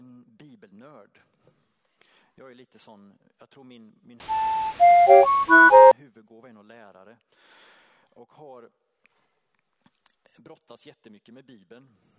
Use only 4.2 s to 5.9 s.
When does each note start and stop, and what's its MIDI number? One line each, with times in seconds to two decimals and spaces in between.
4.28 4.69 81
4.79 5.05 77
5.07 5.20 67
5.07 5.20 73
5.07 5.20 77
5.07 5.20 79
5.25 5.42 85
5.48 5.67 64
5.48 5.67 83
5.48 5.67 85
5.48 5.67 90
5.70 5.89 68
5.70 5.89 72
5.70 5.89 80
5.70 5.89 82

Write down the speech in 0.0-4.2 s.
en bibelnörd. Jag är lite sån, jag tror min, min